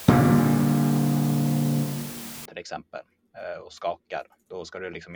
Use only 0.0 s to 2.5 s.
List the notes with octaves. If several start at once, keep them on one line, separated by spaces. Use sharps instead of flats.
A#2 D3 G3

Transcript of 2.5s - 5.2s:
till exempel eh, och skakar, då ska du liksom